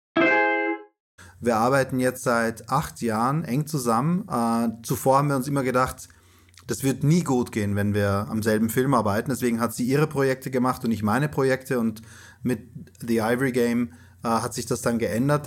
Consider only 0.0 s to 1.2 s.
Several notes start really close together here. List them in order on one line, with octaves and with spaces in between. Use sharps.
E4 C5 G4 G#4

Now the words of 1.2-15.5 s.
Wir arbeiten jetzt seit acht Jahren eng zusammen. Äh, zuvor haben wir uns immer gedacht, das wird nie gut gehen, wenn wir am selben Film arbeiten. Deswegen hat sie ihre Projekte gemacht und ich meine Projekte. Und mit The Ivory Game äh, hat sich das dann geändert.